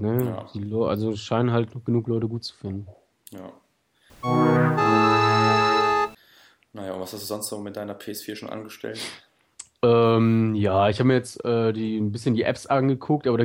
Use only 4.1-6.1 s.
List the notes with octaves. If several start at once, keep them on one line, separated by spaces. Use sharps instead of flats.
B2 D#3 C#6
A2 G#4 A5 E6